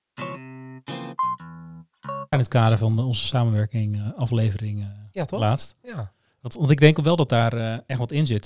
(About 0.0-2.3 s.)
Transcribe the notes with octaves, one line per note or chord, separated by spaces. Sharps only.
C#2 B2 E3 F3 C#5
C3
C#3 E3 F3 G#3 A#3 C4
B1 C6
E2
C#2 C#5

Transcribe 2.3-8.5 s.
in het kader van onze samenwerking, eh, aflevering eh, Ja, toch? laatst. Ja. Want ik denk wel dat daar echt wat in zit.